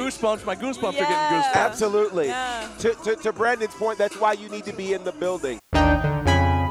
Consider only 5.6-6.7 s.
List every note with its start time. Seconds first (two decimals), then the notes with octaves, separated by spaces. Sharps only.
5.73 A1 D#2 D4 D#4 G5
6.04 D3
6.25 F2 C#3 G#5 B5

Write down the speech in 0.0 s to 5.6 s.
about goosebumps. My goosebumps are getting goosebumps. Absolutely. Yeah. To, to, to Brandon's point, that's why you need to be in the building.